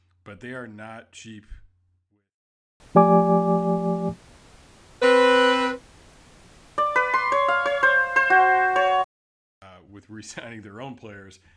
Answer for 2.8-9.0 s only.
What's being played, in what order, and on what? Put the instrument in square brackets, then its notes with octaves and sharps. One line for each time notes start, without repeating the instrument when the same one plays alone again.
[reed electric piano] F3 A3 G4 D5 G#5 D6
[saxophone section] C4 B4
[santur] D5
B4
C6
C#5
F5
C#5
C5
C5
F#4
C#5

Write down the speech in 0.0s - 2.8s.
but they are not cheap with